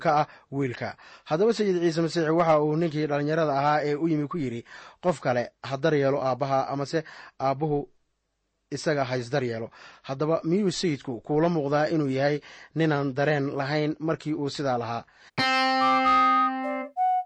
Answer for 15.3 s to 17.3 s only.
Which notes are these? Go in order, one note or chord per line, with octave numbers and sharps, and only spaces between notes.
C4
D6
D#6
D5
F#5